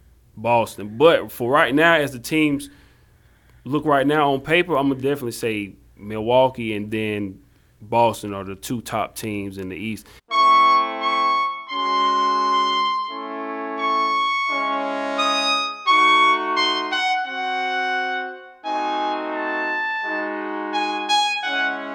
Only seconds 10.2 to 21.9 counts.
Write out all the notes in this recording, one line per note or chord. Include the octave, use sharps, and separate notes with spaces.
A3 C4 E4 C#6
C#6
G#3 C#4 F#4 C6
A3 C#4 E4
C#6
G#3 C#4 E4
D#6
A3 D#4 F#4 C#6
C6
F#5
C4 F#4 F#5
A3 C4 D#4 F#4 G#5
A5
G#3 D#4 F#4
G#5
G#5
G#3 C#4 E4 F#5